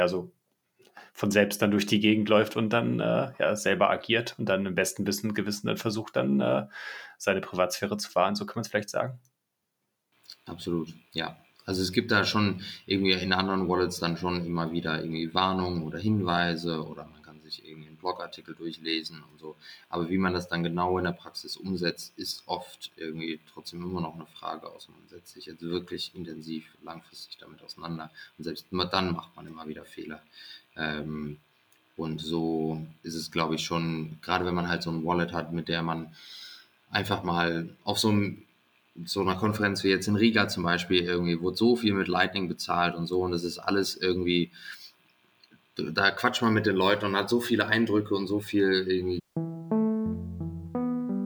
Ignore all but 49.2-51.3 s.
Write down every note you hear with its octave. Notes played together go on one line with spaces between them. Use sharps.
E3
A3
F2
E3
B3
G3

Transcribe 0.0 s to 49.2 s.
Ja, so von selbst dann durch die Gegend läuft und dann äh, ja, selber agiert und dann im besten Wissen Gewissen dann versucht, dann äh, seine Privatsphäre zu wahren. So kann man es vielleicht sagen. Absolut, ja. Also es gibt da schon irgendwie in anderen Wallets dann schon immer wieder irgendwie Warnungen oder Hinweise oder man kann sich irgendwie einen Blogartikel durchlesen und so. Aber wie man das dann genau in der Praxis umsetzt, ist oft irgendwie trotzdem immer noch eine Frage aus. Man setzt sich jetzt wirklich intensiv langfristig damit auseinander und selbst immer dann macht man immer wieder Fehler. Ähm, und so ist es, glaube ich, schon, gerade wenn man halt so ein Wallet hat, mit der man einfach mal auf so einem so einer Konferenz wie jetzt in Riga zum Beispiel, irgendwie wurde so viel mit Lightning bezahlt und so und das ist alles irgendwie, da quatscht man mit den Leuten und hat so viele Eindrücke und so viel irgendwie